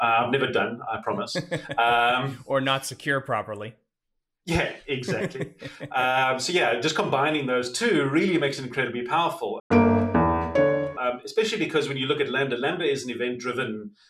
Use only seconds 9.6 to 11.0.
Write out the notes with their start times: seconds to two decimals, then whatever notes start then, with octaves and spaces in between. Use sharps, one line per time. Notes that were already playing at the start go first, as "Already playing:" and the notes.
9.70 G1 A#3 D7
10.14 E2
10.55 D3 C#5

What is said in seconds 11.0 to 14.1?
Um, especially because when you look at Lambda, Lambda is an event-driven,